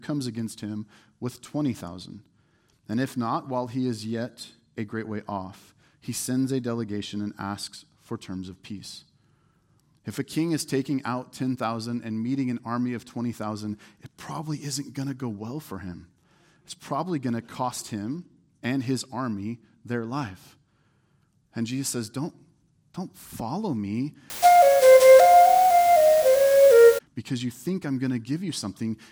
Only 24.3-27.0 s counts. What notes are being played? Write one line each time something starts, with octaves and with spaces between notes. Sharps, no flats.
F5
C#5
C5
C5
F5
F#5
F5
D#5
C5
C#5
A#4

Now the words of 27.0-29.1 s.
because you think I'm going to give you something.